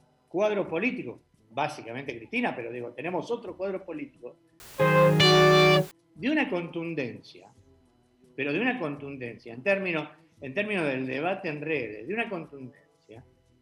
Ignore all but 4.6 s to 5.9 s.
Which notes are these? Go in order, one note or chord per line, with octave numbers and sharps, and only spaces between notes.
D#3 F#3 G#4 C5
F#4 D5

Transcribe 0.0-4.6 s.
cuadros políticos, básicamente Cristina, pero digo, tenemos otro cuadro político,